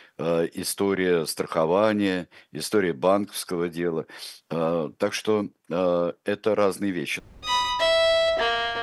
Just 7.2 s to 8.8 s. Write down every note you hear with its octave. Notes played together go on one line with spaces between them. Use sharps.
B5 D#6
E5
A#3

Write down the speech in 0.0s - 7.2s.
э, история страхования, история банковского дела. Э, так что это разные вещи.